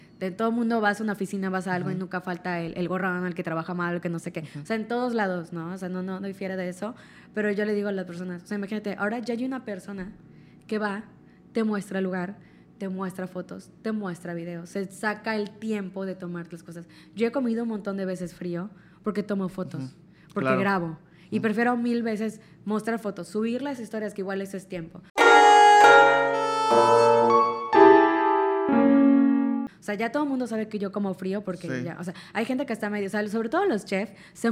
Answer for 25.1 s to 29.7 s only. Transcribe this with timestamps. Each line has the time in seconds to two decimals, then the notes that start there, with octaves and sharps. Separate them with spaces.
25.18 D4 F#4 G#4 A#4
25.80 C#3 A#4
26.33 A4
26.70 A#2 B5
27.30 C#6
27.73 E4 G4 G#4 G#5 A5
28.69 A#3 C#4